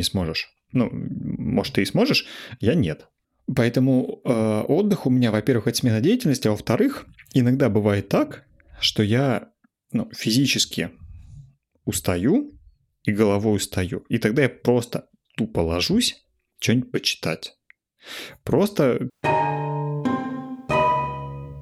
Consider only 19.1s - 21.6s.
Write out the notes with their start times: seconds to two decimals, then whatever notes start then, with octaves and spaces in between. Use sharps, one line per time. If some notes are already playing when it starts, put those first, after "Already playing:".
19.24 D3 D#5 G#5 A#5
20.05 C4
20.69 C#2 D#5 A#5 B5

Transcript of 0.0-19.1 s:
не сможешь. Ну, может, ты и сможешь, я нет. Поэтому э, отдых у меня, во-первых, это смена деятельности, а во-вторых, иногда бывает так, что я ну, физически устаю и головой устаю. И тогда я просто тупо ложусь что-нибудь почитать. Просто